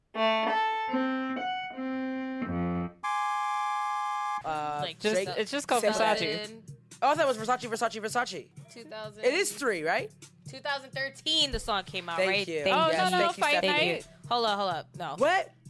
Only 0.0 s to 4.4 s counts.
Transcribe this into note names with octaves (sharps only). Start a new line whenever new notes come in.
A3
A4
C4
F#5
C4
F2
G#5 C6 D6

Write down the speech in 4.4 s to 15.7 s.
Uh, Like, Just Drake- it's just called Same Versace. 2000, oh, I thought it was Versace, Versace, Versace. 2000, It is three, right? 2013. The song came out, Thank right? you. Thank Oh Yes, no no thank you, fight Stephanie. Thank you. night. Hold up, hold up. No. What?